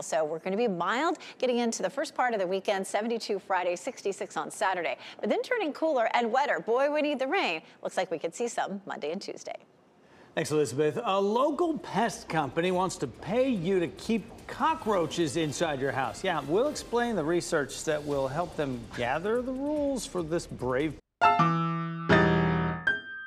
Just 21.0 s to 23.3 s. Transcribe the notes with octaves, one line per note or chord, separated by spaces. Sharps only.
F5 A5 E6
E3 D6
E1 E3 G3 D#4 D#6 A6
G6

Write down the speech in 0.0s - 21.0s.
So we're going to be mild getting into the first part of the weekend 72 Friday, 66 on Saturday, but then turning cooler and wetter. Boy, we need the rain. Looks like we could see some Monday and Tuesday. Thanks, Elizabeth. A local pest company wants to pay you to keep cockroaches inside your house. Yeah, we'll explain the research that will help them gather the rules for this brave